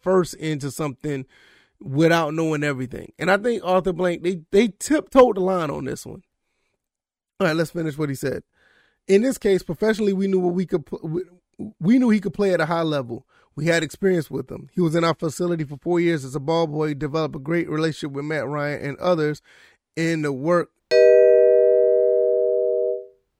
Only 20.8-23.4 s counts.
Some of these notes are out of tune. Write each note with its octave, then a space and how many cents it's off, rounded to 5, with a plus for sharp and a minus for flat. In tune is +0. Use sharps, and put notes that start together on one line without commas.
G4 +0 B4 -35 D#5 +0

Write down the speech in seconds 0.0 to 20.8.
first into something without knowing everything. And I think Arthur Blank they they tiptoed the line on this one. All right, let's finish what he said. In this case, professionally, we knew what we could we knew he could play at a high level. We had experience with him. He was in our facility for four years as a ball boy, he developed a great relationship with Matt Ryan and others in the work